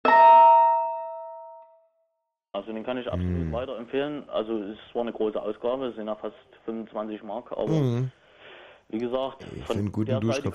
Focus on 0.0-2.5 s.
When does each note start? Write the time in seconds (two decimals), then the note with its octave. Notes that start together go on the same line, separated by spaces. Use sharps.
0.05 E5 A#5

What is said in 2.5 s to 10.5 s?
Also den kann ich absolut Mhm. weiterempfehlen. Also es war eine große Ausgabe, es sind ja fast 25 Mark, aber Mhm. Wie gesagt, von der Seite Duschkopf.